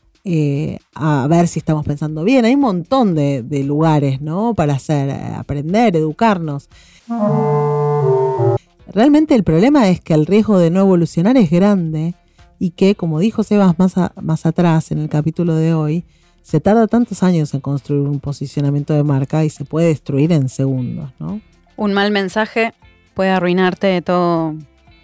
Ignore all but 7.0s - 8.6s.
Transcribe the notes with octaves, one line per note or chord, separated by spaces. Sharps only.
A#3
G#3
D3
C3
A#2